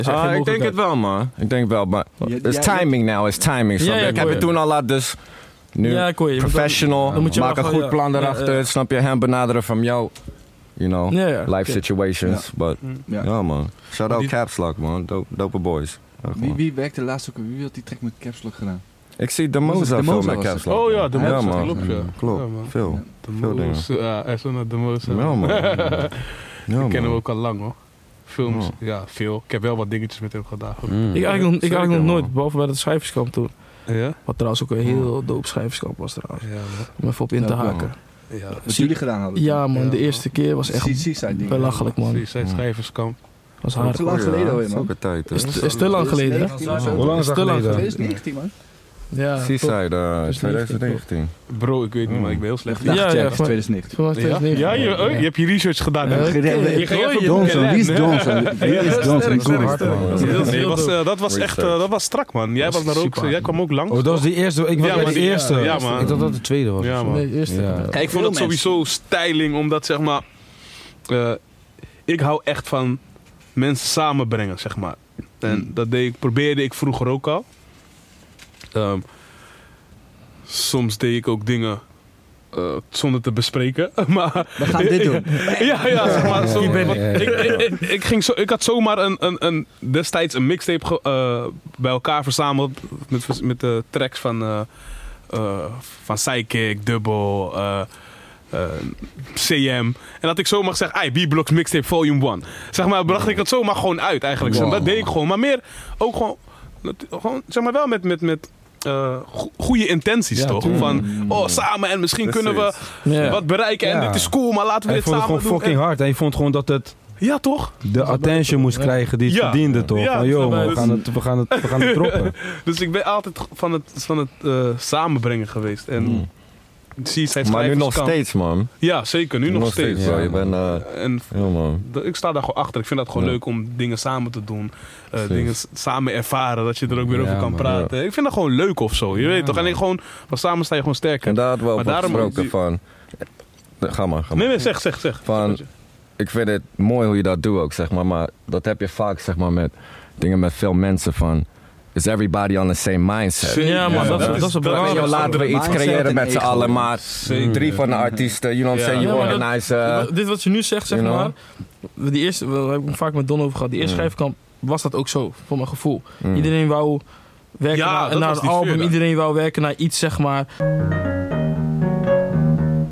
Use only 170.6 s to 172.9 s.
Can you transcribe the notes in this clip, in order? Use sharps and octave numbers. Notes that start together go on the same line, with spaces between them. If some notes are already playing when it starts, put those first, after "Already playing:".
Already playing: D#3 C#5
F#2
D#5
C#4
D#2 D#5
D#2
F#3
C#3 C#5
D#2
D#2